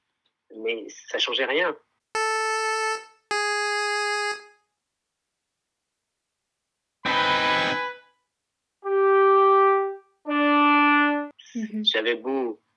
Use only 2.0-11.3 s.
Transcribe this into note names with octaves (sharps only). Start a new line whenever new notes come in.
A4
G#4
C4 D#4 B4 G#5 B5
G4
D4